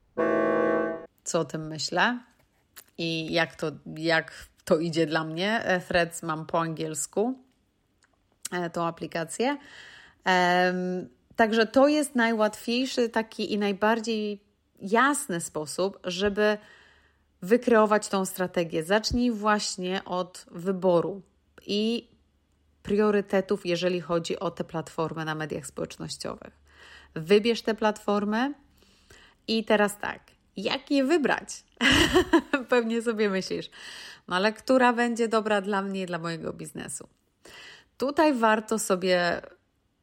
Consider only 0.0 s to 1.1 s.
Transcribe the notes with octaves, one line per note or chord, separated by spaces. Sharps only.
D#2 B2 E3 A3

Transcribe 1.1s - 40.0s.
co o tym myślę i jak to, jak to idzie dla mnie. Threads mam po angielsku, tą aplikację. Także to jest najłatwiejszy taki i najbardziej jasny sposób, żeby wykreować tą strategię. Zacznij właśnie od wyboru i priorytetów, jeżeli chodzi o te platformy na mediach społecznościowych. Wybierz te platformy i teraz tak, jak je wybrać? Pewnie sobie myślisz, no ale która będzie dobra dla mnie, dla mojego biznesu? Tutaj warto sobie